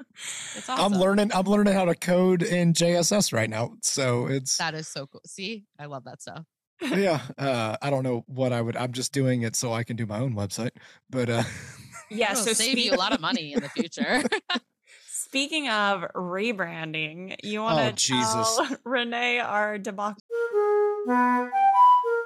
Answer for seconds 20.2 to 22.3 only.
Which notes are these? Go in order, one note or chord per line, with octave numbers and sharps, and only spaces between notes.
A#4
G#4
B3
G5
B5
A#4